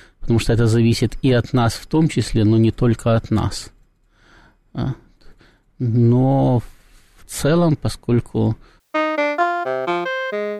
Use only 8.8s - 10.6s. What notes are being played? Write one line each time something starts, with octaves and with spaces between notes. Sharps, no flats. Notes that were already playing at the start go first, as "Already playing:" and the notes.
D#4
D4
F4
C3
F3
C5
G#3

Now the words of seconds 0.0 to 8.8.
потому что это зависит и от нас в том числе, но не только от нас. А, но в целом, поскольку